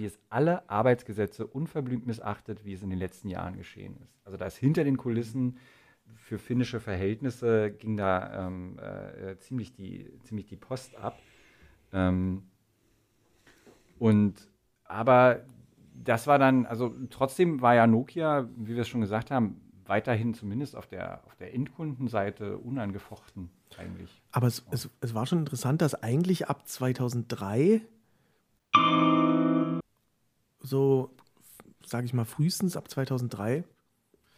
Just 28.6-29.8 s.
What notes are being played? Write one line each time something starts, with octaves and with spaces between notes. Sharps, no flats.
E3 C4 D#4 C6 D6